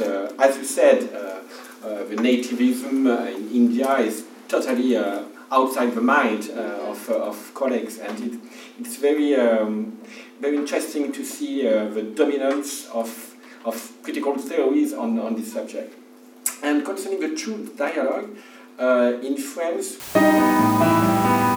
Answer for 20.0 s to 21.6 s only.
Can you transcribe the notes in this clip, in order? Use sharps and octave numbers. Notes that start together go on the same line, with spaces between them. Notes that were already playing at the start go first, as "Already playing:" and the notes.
G3 D#4 D#5
B3
A2
E3 E4 E5
G3
B3